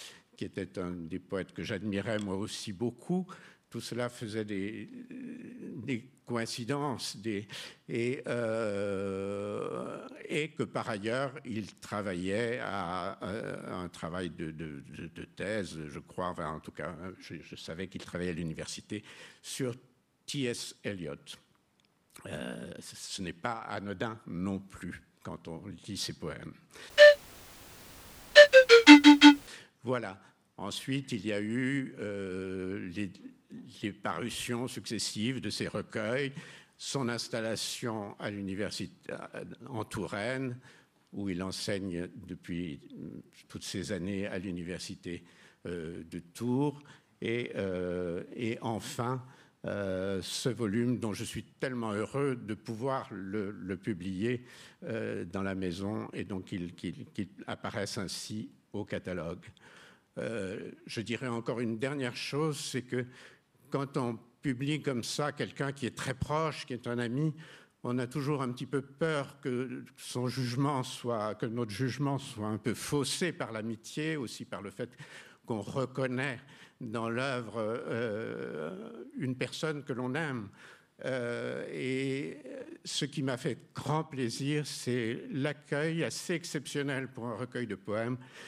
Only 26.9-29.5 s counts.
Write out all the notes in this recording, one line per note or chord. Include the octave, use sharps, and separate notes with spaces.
D5
D5
C5
A#4
D4
D4
D4